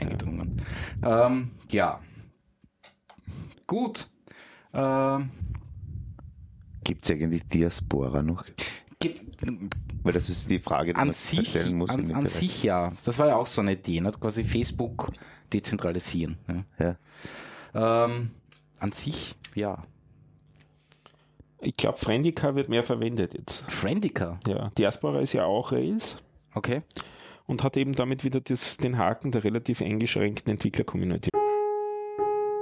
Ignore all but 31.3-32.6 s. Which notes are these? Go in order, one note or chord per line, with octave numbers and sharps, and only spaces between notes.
G#4
G#4